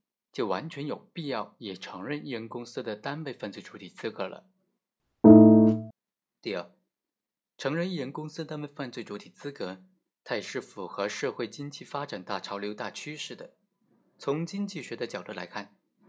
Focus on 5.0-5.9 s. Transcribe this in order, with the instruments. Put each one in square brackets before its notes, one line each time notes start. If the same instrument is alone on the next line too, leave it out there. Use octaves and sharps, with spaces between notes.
[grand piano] A2 A3 D#4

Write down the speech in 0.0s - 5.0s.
就完全有必要也承认艺人公司的单位犯罪主体资格了。